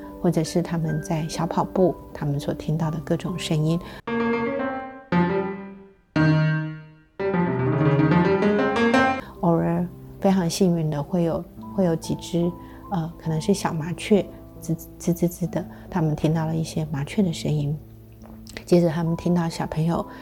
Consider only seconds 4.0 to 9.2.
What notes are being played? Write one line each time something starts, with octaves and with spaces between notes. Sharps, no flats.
A#3
A#3
A#3
C#4
C4
F3
G3
D#3
G3
F3
C3
C3
D#3
C#3
D#3
C#3
D#3
F3
G3
G#3
C4
A#3
C4